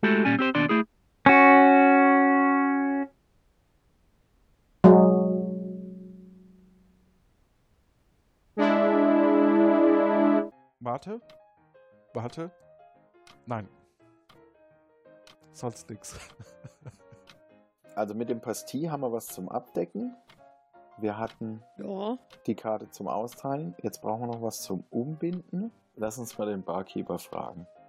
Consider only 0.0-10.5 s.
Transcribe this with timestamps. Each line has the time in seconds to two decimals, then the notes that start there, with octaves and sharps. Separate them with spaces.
0.03 G#3 A3 E4 F#4 G4 A4
0.25 A#2 G3 C#4 G#5
0.39 C4 G4 C5
0.55 D#2 B2 D4 D5 C6
0.69 A3 E4 G#4
1.26 C#4 F#4
4.84 F#3 G#3
8.57 G#3 D4 E4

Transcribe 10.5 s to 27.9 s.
Warte. Warte. Nein. Sonst nix. Also mit dem Pastille haben wir was zum Abdecken. Wir hatten Ja. die Karte zum Austeilen. Jetzt brauchen wir noch was zum Umbinden. Lass uns mal den Barkeeper fragen.